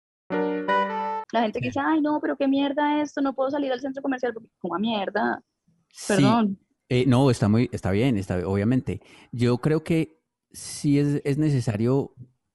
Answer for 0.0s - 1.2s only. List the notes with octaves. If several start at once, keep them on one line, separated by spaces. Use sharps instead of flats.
F#3 D4 A#4
G3 B4 D5 B5 A#6
A4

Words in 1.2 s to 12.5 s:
La gente que dice, ay, no, pero qué mierda esto, no puedo salir al centro comercial porque, como a mierda. Perdón. Eh, no, está muy, está bien, está, obviamente. Yo creo que sí es, es necesario